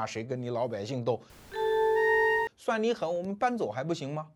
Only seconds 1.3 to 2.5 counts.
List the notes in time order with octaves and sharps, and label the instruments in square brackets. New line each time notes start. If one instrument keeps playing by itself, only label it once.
[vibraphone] G4 A4 A5
[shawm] A#5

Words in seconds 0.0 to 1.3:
谁跟你老百姓斗？